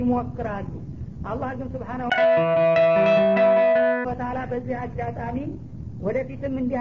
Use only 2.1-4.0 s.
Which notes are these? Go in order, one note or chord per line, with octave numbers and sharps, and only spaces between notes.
F#5
B3 E5
E3
E3
E3 E5
G3
E5
G3
B3 E5
B3
B3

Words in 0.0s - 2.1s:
ይሞክራሉ። አላህ ግን ስብሓናሁ